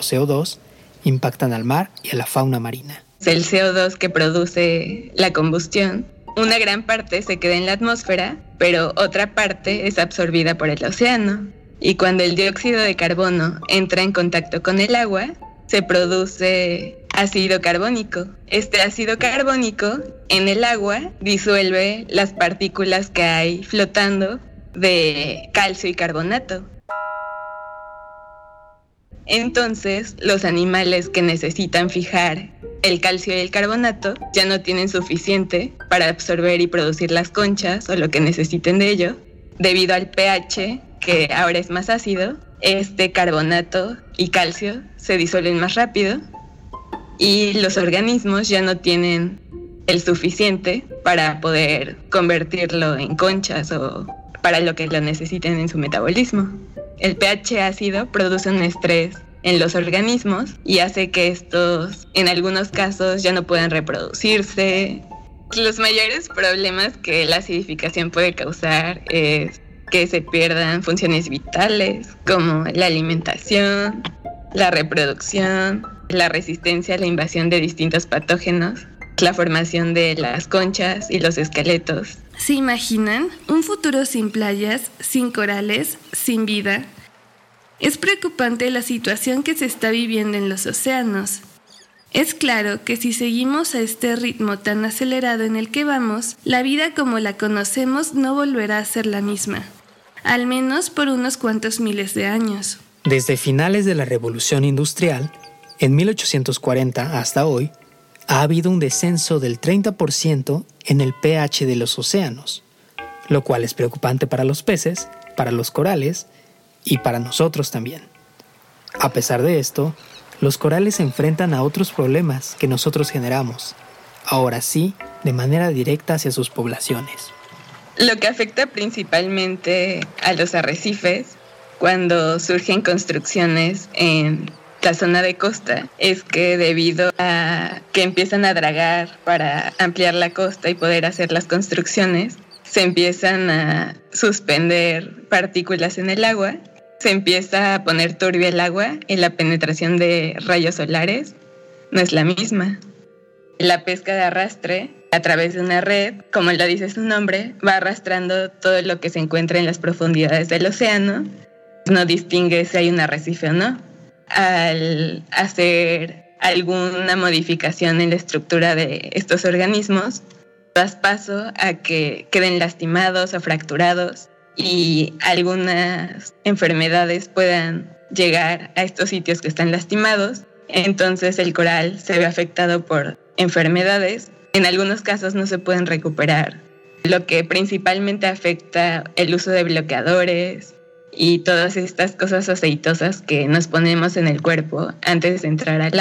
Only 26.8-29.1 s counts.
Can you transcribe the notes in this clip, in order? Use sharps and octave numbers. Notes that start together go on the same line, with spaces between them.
D#5 G#5 B5 E6 F6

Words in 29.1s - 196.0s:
Entonces, los animales que necesitan fijar el calcio y el carbonato ya no tienen suficiente para absorber y producir las conchas o lo que necesiten de ello. Debido al pH, que ahora es más ácido, este carbonato y calcio se disuelven más rápido y los organismos ya no tienen el suficiente para poder convertirlo en conchas o para lo que lo necesiten en su metabolismo. El pH ácido produce un estrés en los organismos y hace que estos en algunos casos ya no puedan reproducirse. Los mayores problemas que la acidificación puede causar es que se pierdan funciones vitales como la alimentación, la reproducción, la resistencia a la invasión de distintos patógenos, la formación de las conchas y los esqueletos. ¿Se imaginan un futuro sin playas, sin corales, sin vida? Es preocupante la situación que se está viviendo en los océanos. Es claro que si seguimos a este ritmo tan acelerado en el que vamos, la vida como la conocemos no volverá a ser la misma, al menos por unos cuantos miles de años. Desde finales de la Revolución Industrial, en 1840 hasta hoy, ha habido un descenso del 30% en el pH de los océanos, lo cual es preocupante para los peces, para los corales y para nosotros también. A pesar de esto, los corales se enfrentan a otros problemas que nosotros generamos, ahora sí, de manera directa hacia sus poblaciones. Lo que afecta principalmente a los arrecifes cuando surgen construcciones en la zona de costa es que debido a que empiezan a dragar para ampliar la costa y poder hacer las construcciones, se empiezan a suspender partículas en el agua se empieza a poner turbia el agua y la penetración de rayos solares no es la misma. La pesca de arrastre a través de una red, como lo dice su nombre, va arrastrando todo lo que se encuentra en las profundidades del océano. No distingue si hay un arrecife o no. Al hacer alguna modificación en la estructura de estos organismos, das paso a que queden lastimados o fracturados y algunas enfermedades puedan llegar a estos sitios que están lastimados. Entonces el coral se ve afectado por enfermedades. En algunos casos no se pueden recuperar lo que principalmente afecta el uso de bloqueadores y todas estas cosas aceitosas que nos ponemos en el cuerpo antes de entrar al